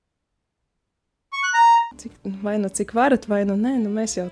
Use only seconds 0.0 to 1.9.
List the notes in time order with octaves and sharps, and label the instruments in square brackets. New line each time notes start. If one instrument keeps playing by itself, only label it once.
[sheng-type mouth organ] C#6
F#6
A#5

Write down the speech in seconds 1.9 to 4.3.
cik, vai nu cik varat, vai nu nē, nu, mēs jau